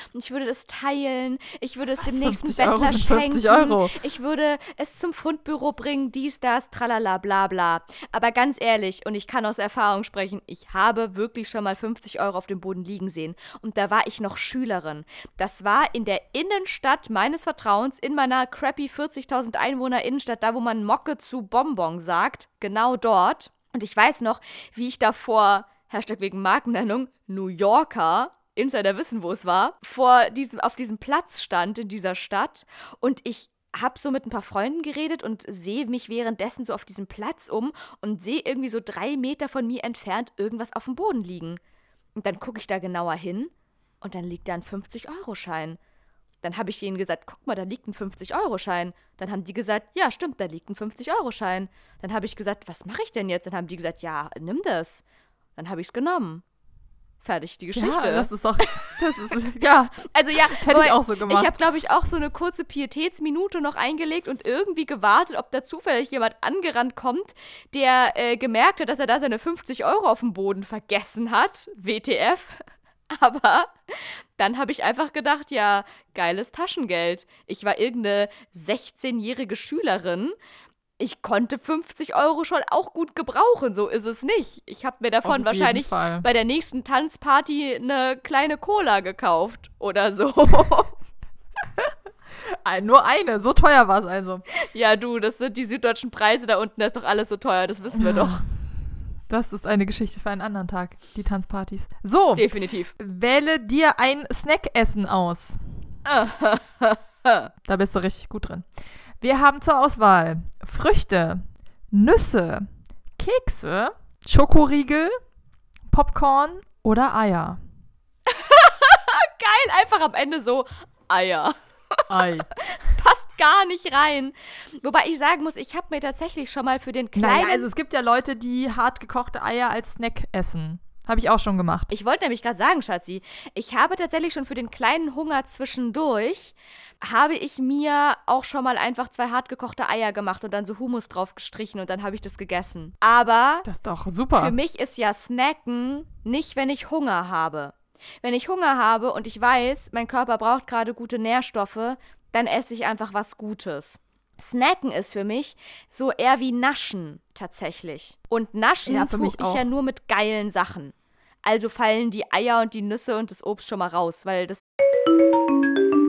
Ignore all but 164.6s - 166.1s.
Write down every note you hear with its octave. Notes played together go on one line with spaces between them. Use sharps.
C#5
B4
E4
C#5
A#5
C#4
G#6
G4
D4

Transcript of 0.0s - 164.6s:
Und ich würde das teilen. Ich würde es Was, dem nächsten 50 Euro Bettler schenken. 50 Euro. Ich würde es zum Fundbüro bringen, dies, das, tralala, bla bla. Aber ganz ehrlich, und ich kann aus Erfahrung sprechen, ich habe wirklich schon mal 50 Euro auf dem Boden liegen sehen. Und da war ich noch Schülerin. Das war in der Innenstadt meines Vertrauens, in meiner crappy 40.000 Einwohner Innenstadt, da wo man Mocke zu Bonbon sagt, genau dort. Und ich weiß noch, wie ich davor, Hashtag wegen Markennennung, New Yorker, Insider wissen, wo es war, vor diesem, auf diesem Platz stand in dieser Stadt und ich habe so mit ein paar Freunden geredet und sehe mich währenddessen so auf diesem Platz um und sehe irgendwie so drei Meter von mir entfernt irgendwas auf dem Boden liegen. Und dann gucke ich da genauer hin und dann liegt da ein 50-Euro-Schein. Dann habe ich ihnen gesagt, guck mal, da liegt ein 50-Euro-Schein. Dann haben die gesagt, ja, stimmt, da liegt ein 50-Euro-Schein. Dann habe ich gesagt, was mache ich denn jetzt? Dann haben die gesagt, ja, nimm das. Dann habe ich es genommen. Fertig, die Geschichte. Ja, das ist doch, das ist, ja. Also ja, hätte ich auch so gemacht. Ich habe, glaube ich, auch so eine kurze Pietätsminute noch eingelegt und irgendwie gewartet, ob da zufällig jemand angerannt kommt, der äh, gemerkt hat, dass er da seine 50 Euro auf dem Boden vergessen hat. WTF. Aber dann habe ich einfach gedacht, ja, geiles Taschengeld. Ich war irgendeine 16-jährige Schülerin ich konnte 50 Euro schon auch gut gebrauchen, so ist es nicht. Ich habe mir davon wahrscheinlich bei der nächsten Tanzparty eine kleine Cola gekauft oder so. Nur eine, so teuer war es also. Ja, du, das sind die süddeutschen Preise da unten, das ist doch alles so teuer, das wissen wir doch. Das ist eine Geschichte für einen anderen Tag, die Tanzpartys. So. Definitiv. Wähle dir ein Snackessen aus. da bist du richtig gut drin. Wir haben zur Auswahl Früchte, Nüsse, Kekse, Schokoriegel, Popcorn oder Eier. Geil, einfach am Ende so Eier. Ei. Gar nicht rein. Wobei ich sagen muss, ich habe mir tatsächlich schon mal für den kleinen. Naja, also es gibt ja Leute, die hart gekochte Eier als Snack essen. Habe ich auch schon gemacht. Ich wollte nämlich gerade sagen, Schatzi, ich habe tatsächlich schon für den kleinen Hunger zwischendurch, habe ich mir auch schon mal einfach zwei hartgekochte Eier gemacht und dann so Humus drauf gestrichen und dann habe ich das gegessen. Aber das ist doch super. Für mich ist ja Snacken nicht, wenn ich Hunger habe. Wenn ich Hunger habe und ich weiß, mein Körper braucht gerade gute Nährstoffe, dann esse ich einfach was Gutes. Snacken ist für mich so eher wie Naschen tatsächlich. Und Naschen ja, tue ich auch. ja nur mit geilen Sachen. Also fallen die Eier und die Nüsse und das Obst schon mal raus, weil das